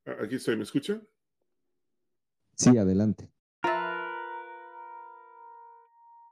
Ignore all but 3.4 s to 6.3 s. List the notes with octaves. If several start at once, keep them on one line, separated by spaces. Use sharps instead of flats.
F3 F4 A#4 B4 E5 A5 A#5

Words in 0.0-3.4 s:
aquí estoy. ¿Me escuchan? Sí, adelante.